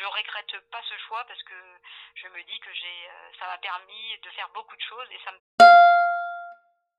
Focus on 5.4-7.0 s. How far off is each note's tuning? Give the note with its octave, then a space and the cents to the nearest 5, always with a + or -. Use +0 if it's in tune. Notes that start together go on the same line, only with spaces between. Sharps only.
F5 -5